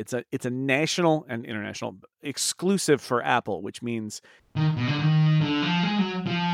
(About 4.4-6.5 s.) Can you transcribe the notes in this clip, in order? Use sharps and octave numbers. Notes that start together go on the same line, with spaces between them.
D#3
B2
D3
D#3
D3
F3
G#3
F#3
F3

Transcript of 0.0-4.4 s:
It's a it's a national and international exclusive for Apple, which means